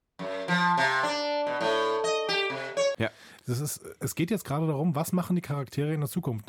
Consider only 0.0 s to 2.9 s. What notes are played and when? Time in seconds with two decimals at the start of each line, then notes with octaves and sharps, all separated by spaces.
0.19 F#2
0.48 F3
0.77 C3
1.03 D4
1.47 B2
1.61 A2
2.04 D#5
2.29 G4
2.50 C3
2.77 C#5